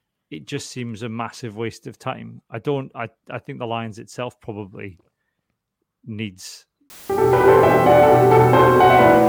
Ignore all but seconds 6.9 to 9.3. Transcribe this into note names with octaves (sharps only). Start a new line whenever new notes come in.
G4
B2 A4
G4 B4
B2
A4 C5
B2 E5 G5
B2 D5 F#5
A4
B2 G4
B2 A4
B2 A4 C5
B2 F#5
E5
A2 B4 D5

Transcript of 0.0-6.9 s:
It just seems a massive waste of time. I don't. I I think the Lions itself probably needs